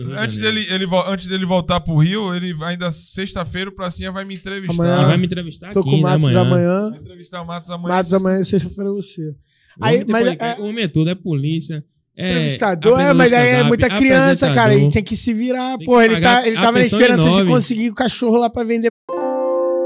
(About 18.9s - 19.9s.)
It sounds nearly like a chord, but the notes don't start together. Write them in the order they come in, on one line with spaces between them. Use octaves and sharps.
C5 F4 D4 C4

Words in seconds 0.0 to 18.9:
No Rio de Antes dele, ele, antes dele voltar pro Rio, ele ainda sexta-feira o Pracinha vai me entrevistar. Amanhã. Ele vai me entrevistar Tô aqui, com o né, Matos amanhã. amanhã. Vai entrevistar o Matos amanhã. Matos amanhã, sexta-feira é você. O Aí, mas é- O homem é tudo, é polícia. É Entrevistador, é, mas aí é muita criança, cara. Ele tem que se virar. Tem Porra, ele, tá, ele tava na esperança de conseguir o cachorro lá pra vender,